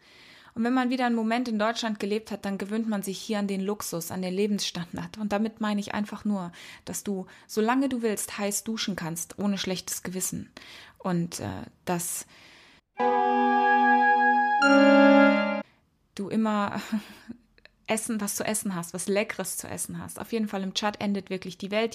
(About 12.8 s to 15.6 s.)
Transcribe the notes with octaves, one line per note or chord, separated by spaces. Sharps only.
B3 G4 G#5
G#3 C#4 D4 F6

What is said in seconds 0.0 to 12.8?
Und wenn man wieder einen Moment in Deutschland gelebt hat, dann gewöhnt man sich hier an den Luxus, an den Lebensstandard. Und damit meine ich einfach nur, dass du, solange du willst, heiß duschen kannst, ohne schlechtes Gewissen. Und äh, dass